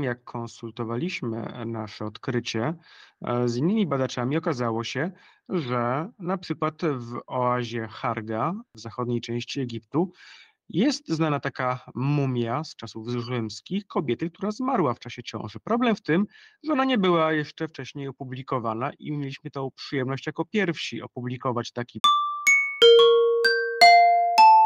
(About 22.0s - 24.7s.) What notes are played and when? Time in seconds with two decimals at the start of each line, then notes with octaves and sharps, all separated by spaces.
22.04 D6
22.47 C#7
22.82 A#4
22.99 C#6
23.45 G6
23.81 F5
24.38 A5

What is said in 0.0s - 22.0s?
jak konsultowaliśmy nasze odkrycie e, z innymi badaczami, okazało się, że na przykład w oazie Harga w zachodniej części Egiptu jest znana taka mumia z czasów rzymskich kobiety, która zmarła w czasie ciąży. Problem w tym, że ona nie była jeszcze wcześniej opublikowana i mieliśmy tą przyjemność jako pierwsi opublikować taki